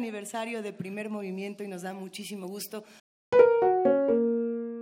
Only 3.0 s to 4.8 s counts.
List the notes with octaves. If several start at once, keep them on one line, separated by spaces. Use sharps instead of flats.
B4
A#4
F#4
C#4
A#3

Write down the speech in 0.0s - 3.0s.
aniversario de Primer Movimiento y nos da muchísimo gusto